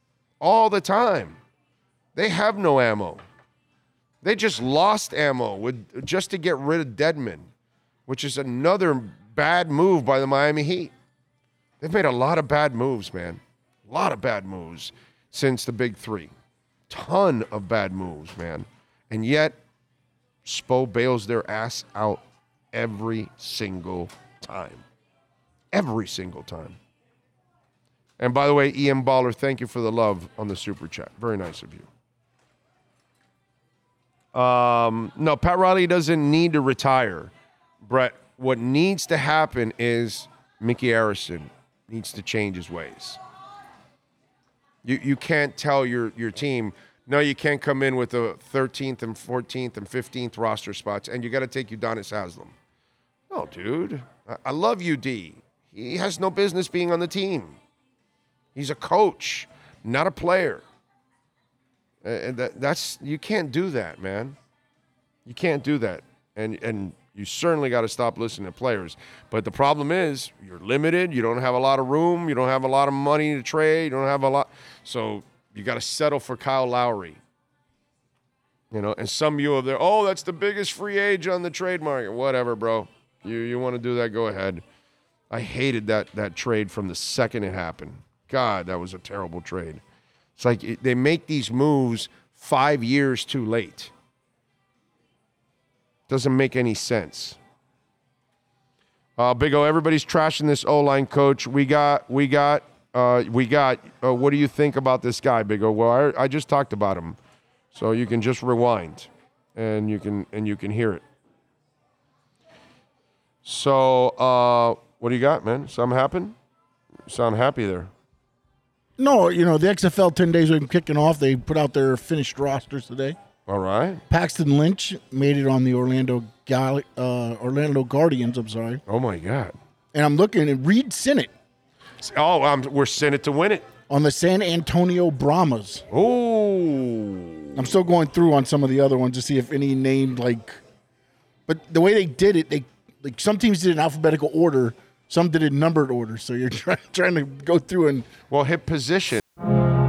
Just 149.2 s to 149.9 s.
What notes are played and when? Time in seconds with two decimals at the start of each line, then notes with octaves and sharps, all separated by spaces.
149.40 C#2 C3 F3 G#3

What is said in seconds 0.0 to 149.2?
All the time. They have no ammo. They just lost ammo with just to get rid of Dedmon, which is another bad move by the Miami Heat. They've made a lot of bad moves, man. A lot of bad moves since the big three. Ton of bad moves, man. And yet Spo bails their ass out every single time. Every single time. And by the way, Ian Baller, thank you for the love on the super chat. Very nice of you. Um, no, Pat Riley doesn't need to retire. Brett, what needs to happen is Micky Arison needs to change his ways. You, you can't tell your, your team– no, you can't come in with the 13th and 14th and 15th roster spots, and you got to take Udonis Haslem. No, dude. I, I love UD. He has no business being on the team. He's a coach, not a player. And that, that's you can't do that, man. You can't do that, and and you certainly got to stop listening to players. But the problem is you're limited. You don't have a lot of room. You don't have a lot of money to trade. You don't have a lot. So you got to settle for Kyle Lowry. You know, and some of you are there, oh, that's the biggest free age on the trade market. Whatever, bro. You you want to do that, go ahead. I hated that that trade from the second it happened. God, that was a terrible trade. It's like they make these moves five years too late. Doesn't make any sense. Uh, Big O, everybody's trashing this O line coach. We got we got uh, we got. Uh, what do you think about this guy, Big O? Well, I, I just talked about him, so you can just rewind, and you can and you can hear it. So, uh, what do you got, man? Something happened? You sound happy there. No, you know the XFL ten days are kicking off. They put out their finished rosters today. All right. Paxton Lynch made it on the Orlando Gal- uh, Orlando Guardians. I'm sorry. Oh my God. and I'm looking at Reid Sinnett Oh, um, we're sent it to win it. on the San Antonio Brahmas. Oh, I'm still going through on some of the other ones to see if any named like, but the way they did it, they like some teams did it in alphabetical order, some did it numbered order. So you're trying trying to go through and well, hit position.